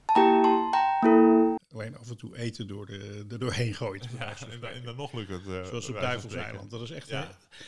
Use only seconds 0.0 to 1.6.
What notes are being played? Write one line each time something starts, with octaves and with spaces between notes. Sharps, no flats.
A5
A#3 E4 G4 G5 A#5
A5 C6
G5 A#5
A#3 E4 A4